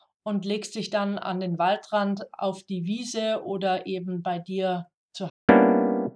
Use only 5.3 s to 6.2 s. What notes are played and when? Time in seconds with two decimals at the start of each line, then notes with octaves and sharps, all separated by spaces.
5.49 G3 A#3 B3 C#4 D4 E4